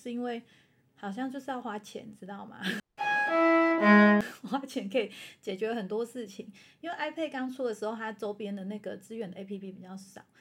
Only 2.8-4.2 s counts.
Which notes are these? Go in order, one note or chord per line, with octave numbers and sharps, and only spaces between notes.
G#5
E4
G#3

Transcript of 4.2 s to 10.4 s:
花钱可以解决很多事情，因为 iPad 刚出的时候，它周边的那个资源的 APP 比较少，